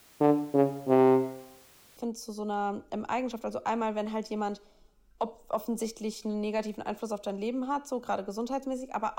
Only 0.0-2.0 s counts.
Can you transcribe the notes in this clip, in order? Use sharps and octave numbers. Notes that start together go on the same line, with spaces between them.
D3
C#3
C3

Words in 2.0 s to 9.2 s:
finde, zu so einer ähm, Eigenschaft, also einmal, wenn halt jemand offensichtlich einen negativen Einfluss auf dein Leben hat, so gerade gesundheitsmäßig, aber